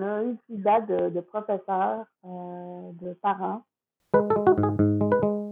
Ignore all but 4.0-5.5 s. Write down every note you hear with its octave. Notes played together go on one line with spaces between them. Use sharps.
G#3 B4
A4
G#3
F#4
G#2
G#4
G#2
G#3
B4
G#3